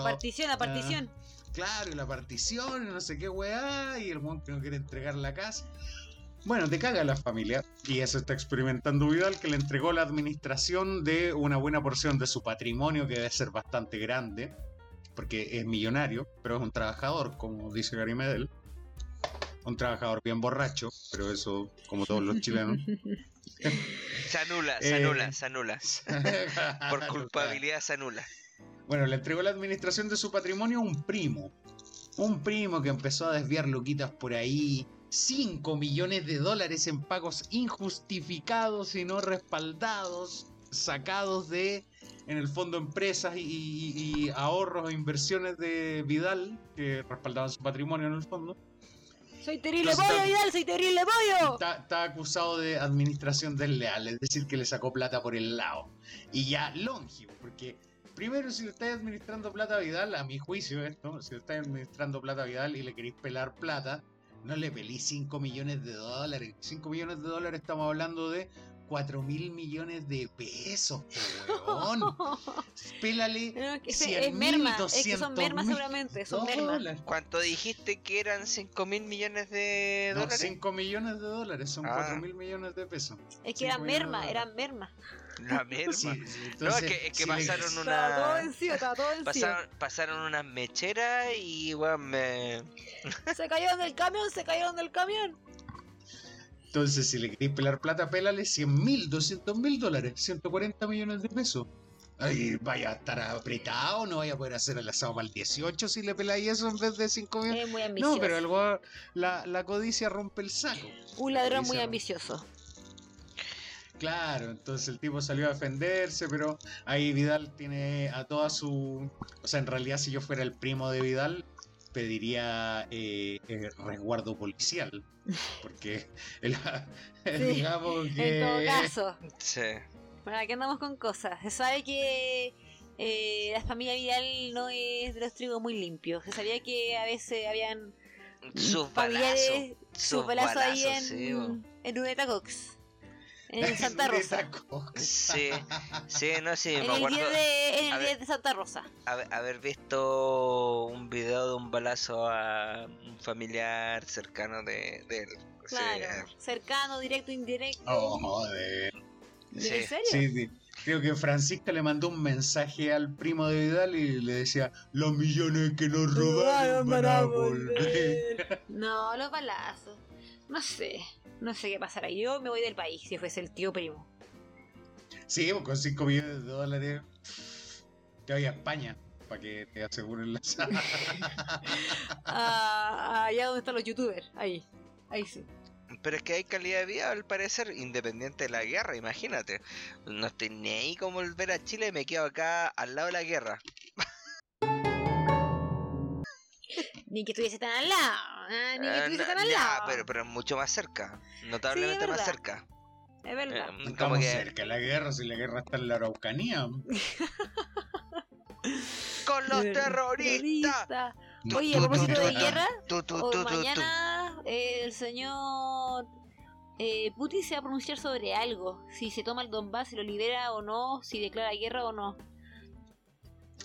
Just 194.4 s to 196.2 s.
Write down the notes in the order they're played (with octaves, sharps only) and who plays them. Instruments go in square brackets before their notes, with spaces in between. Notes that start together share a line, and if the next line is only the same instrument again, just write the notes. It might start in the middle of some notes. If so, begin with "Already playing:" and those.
[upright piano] C#3 [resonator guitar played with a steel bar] A4
[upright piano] E1 [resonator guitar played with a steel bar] G#4
[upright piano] D#2 [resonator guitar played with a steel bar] A4
[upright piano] E1 [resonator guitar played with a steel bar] C#5
[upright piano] E1
E1
C#3